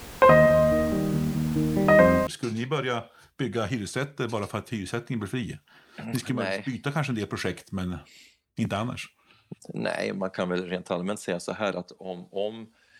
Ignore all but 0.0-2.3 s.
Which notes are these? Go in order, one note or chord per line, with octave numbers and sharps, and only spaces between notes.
C5
D#2 D#5
D#2
D#3
G3
D#2
D#2
D#3
G3
D#5
F2 C5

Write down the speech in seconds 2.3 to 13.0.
Skulle ni börja bygga hyresrätter bara för att hyressättningen blir fri? Ni skulle byta kanske en del projekt men inte annars. Nej, man kan väl rent allmänt säga så här att om, om Eh,